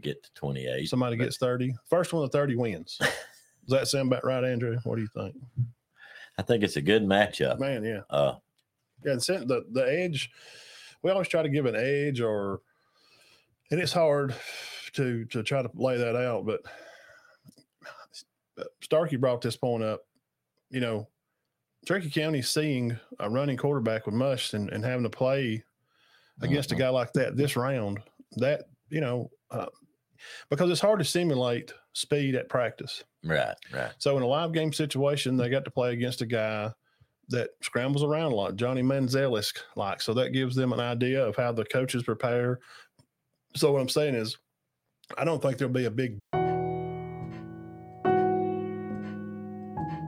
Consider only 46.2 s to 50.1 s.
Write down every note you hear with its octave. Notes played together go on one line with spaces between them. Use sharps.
E2 B2 F#4 F#5
A2 E3
G#2 E3 F#4 F#5
G#2
E3
E2 D#3 G#5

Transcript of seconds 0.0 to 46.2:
get to 28. Somebody but- gets 30. First one to 30 wins. Does that sound about right, Andrew? What do you think? I think it's a good matchup. Man, yeah. Uh, Yeah, and the the edge. We always try to give an edge, or and it's hard to to try to lay that out. But Starkey brought this point up. You know, Cherokee County seeing a running quarterback with Mush and, and having to play against mhm. a guy like that this round. That you know, uh, because it's hard to simulate speed at practice. Right. Right. So in a live game situation, they got to play against a guy that scrambles around a lot, Johnny Manziel like. So that gives them an idea of how the coaches prepare. So what I'm saying is, I don't think there'll be a big